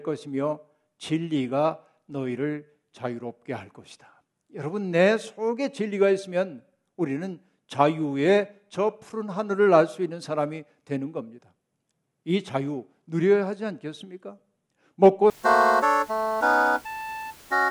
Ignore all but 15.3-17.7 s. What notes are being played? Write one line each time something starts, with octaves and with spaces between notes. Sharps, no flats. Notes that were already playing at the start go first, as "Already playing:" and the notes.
A3 A#3 F#4 C5
D4 A4 C#5
A3
B3 C#4 D#4 B4
A5
C#4 F#4 D#5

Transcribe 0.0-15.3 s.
것이며 진리가 너희를 자유롭게 할 것이다. 여러분, 내 속에 진리가 있으면 우리는 자유의 저 푸른 하늘을 날수 있는 사람이 되는 겁니다. 이 자유 누려야 하지 않겠습니까? 먹고